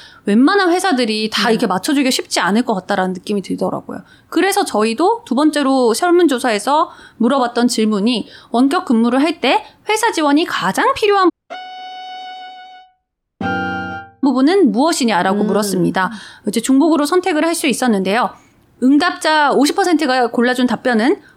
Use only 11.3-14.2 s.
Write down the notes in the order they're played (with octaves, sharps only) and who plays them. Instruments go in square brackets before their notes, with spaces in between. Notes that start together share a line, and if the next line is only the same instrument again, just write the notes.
[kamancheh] F#5
[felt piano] F#2 A2 B3 [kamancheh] G5 F6